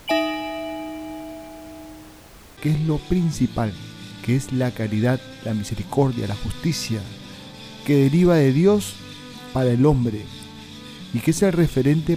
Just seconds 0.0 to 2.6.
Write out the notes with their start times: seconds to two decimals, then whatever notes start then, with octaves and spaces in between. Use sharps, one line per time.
0.08 D#4 E5 G#5 D7 F#7